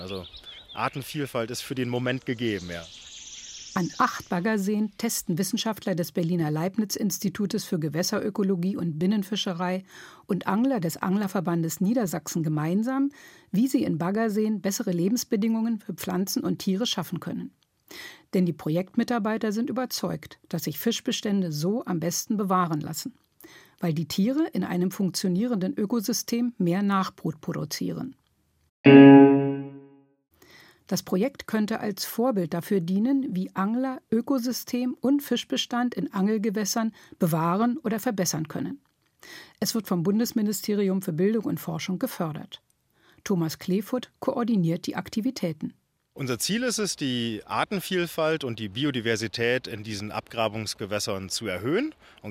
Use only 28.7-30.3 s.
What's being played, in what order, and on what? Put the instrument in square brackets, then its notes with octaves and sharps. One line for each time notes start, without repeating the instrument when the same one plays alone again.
[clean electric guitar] C#3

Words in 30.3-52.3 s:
Das Projekt könnte als Vorbild dafür dienen, wie Angler Ökosystem und Fischbestand in Angelgewässern bewahren oder verbessern können. Es wird vom Bundesministerium für Bildung und Forschung gefördert. Thomas Kleefoot koordiniert die Aktivitäten. Unser Ziel ist es, die Artenvielfalt und die Biodiversität in diesen Abgrabungsgewässern zu erhöhen und